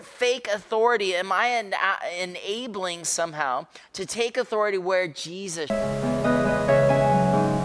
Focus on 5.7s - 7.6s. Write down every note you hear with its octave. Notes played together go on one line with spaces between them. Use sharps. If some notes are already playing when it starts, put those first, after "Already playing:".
Already playing: G#3 C#5 E5
C#3
E2
E2 B4 D#5
G#3 B4 D#5
C#3 C#5 E5
C#4 E5 G#5
F#3
G#2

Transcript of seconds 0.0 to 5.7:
fake authority am I en- enabling somehow to take authority where Jesus